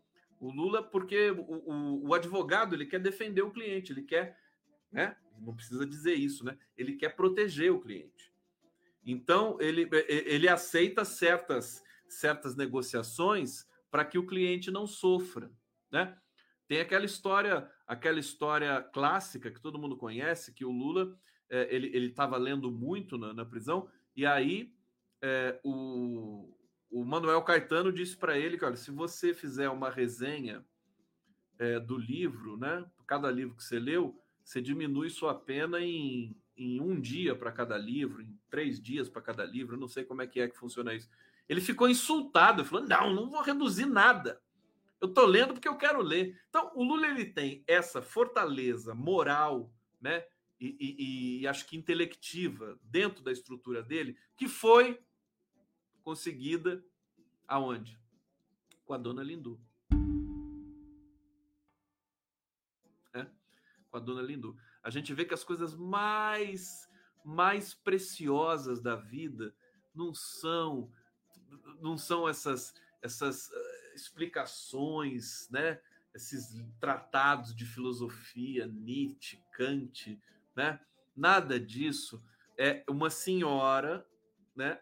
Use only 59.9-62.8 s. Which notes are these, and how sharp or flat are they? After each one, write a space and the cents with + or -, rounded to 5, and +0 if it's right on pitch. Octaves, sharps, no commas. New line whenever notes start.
D4 +15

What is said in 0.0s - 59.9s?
O Lula, porque o, o, o, advogado ele quer defender o cliente, ele quer, né? não precisa dizer isso, né? ele quer proteger o cliente. Então, ele, ele aceita certas certas negociações para que o cliente não sofra, né? Tem aquela história, aquela história clássica que todo mundo conhece, que o Lula é, ele estava lendo muito na, na, prisão e aí é, o, o Manuel Caetano disse para ele que olha, se você fizer uma resenha é, do livro, né? Cada livro que você leu, você diminui sua pena em, em um dia para cada livro, em três dias para cada livro. Não sei como é que é que funciona isso. Ele ficou insultado, falou: não, não vou reduzir nada. Eu estou lendo porque eu quero ler. Então, o Lula ele tem essa fortaleza moral, né? E, e, e acho que intelectiva dentro da estrutura dele, que foi conseguida aonde? Com a dona Lindu.